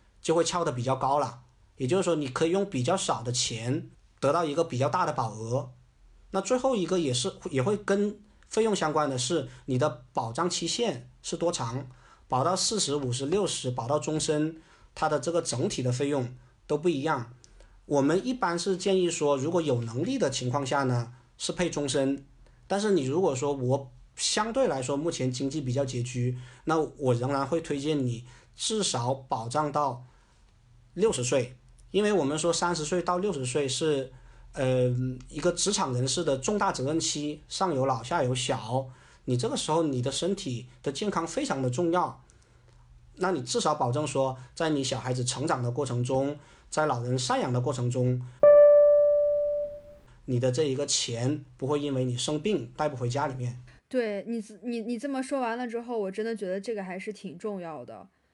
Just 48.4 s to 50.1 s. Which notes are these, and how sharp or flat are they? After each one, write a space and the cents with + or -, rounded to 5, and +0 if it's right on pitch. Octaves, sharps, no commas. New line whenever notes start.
D5 -5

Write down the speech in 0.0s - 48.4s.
就会撬的比较高了，也就是说你可以用比较少的钱得到一个比较大的保额。那最后一个也是也会跟费用相关的是你的保障期限是多长，保到四十五十六十，保到终身，它的这个整体的费用都不一样。我们一般是建议说，如果有能力的情况下呢，是配终身。但是你如果说我相对来说目前经济比较拮据，那我仍然会推荐你至少保障到六十岁，因为我们说三十岁到六十岁是呃一个职场人士的重大责任期，上有老下有小，你这个时候你的身体的健康非常的重要。那你至少保证说，在你小孩子成长的过程中，在老人赡养的过程中，